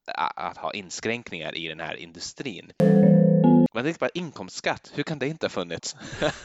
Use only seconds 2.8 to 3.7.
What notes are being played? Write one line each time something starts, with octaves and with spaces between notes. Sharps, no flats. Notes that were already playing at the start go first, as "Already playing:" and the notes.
Already playing: E3 G3 A4 B4 C5
E3
B3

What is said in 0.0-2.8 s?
att ha inskränkningar i den här industrin.